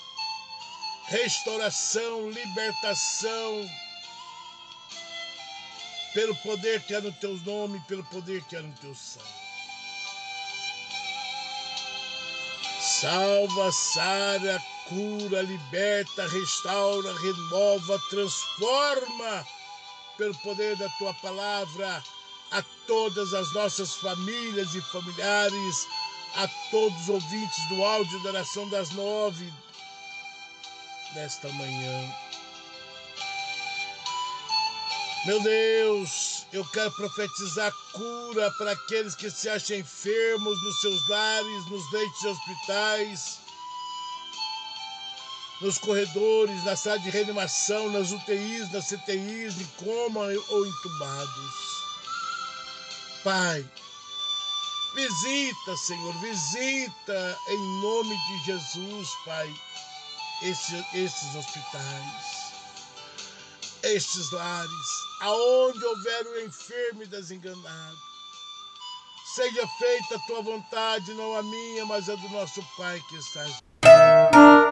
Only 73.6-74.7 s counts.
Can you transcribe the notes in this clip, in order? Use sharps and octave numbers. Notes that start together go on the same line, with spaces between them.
D#3 E5
D4 A#4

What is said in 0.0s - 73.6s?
restauração, libertação, pelo poder que há no teu nome, pelo poder que há no teu sangue. Salva, sara, cura, liberta, restaura, renova, transforma pelo poder da tua palavra a todas as nossas famílias e familiares, a todos os ouvintes do áudio da oração das nove desta manhã. Meu Deus, eu quero profetizar cura para aqueles que se acham enfermos nos seus lares, nos leitos de hospitais, nos corredores, na sala de reanimação, nas UTIs, nas CTIs, em coma ou entubados. Pai. Visita, Senhor, visita em nome de Jesus, Pai, esses, esses hospitais, estes lares, aonde houver o enfermo e desenganado. Seja feita a tua vontade, não a minha, mas a do nosso Pai que estás